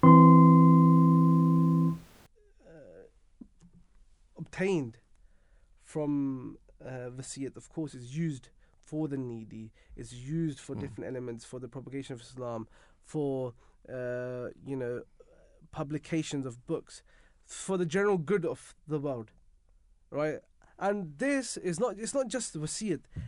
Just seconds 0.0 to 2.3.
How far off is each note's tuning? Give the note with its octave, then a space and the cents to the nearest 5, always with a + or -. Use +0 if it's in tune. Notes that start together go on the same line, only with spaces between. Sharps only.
E3 +0 C4 +0 C6 -20